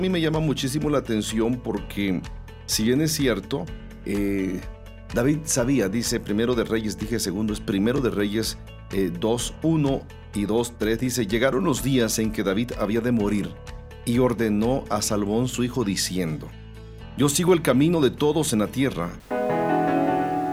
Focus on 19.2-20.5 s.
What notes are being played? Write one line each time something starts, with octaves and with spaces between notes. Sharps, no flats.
G#3 B3
E3 G#3
D4 F#4
C#4 E4
D4 F#4